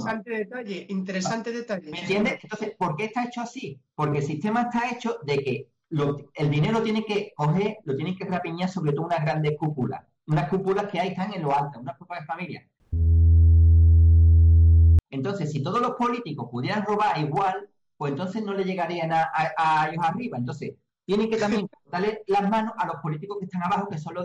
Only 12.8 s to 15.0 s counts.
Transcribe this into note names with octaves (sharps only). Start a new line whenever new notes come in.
E2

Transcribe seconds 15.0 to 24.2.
Entonces, si todos los políticos pudieran robar igual, pues entonces no le llegarían a, ellos arriba. Entonces, tienen que también darle las manos a los políticos que están abajo, que son los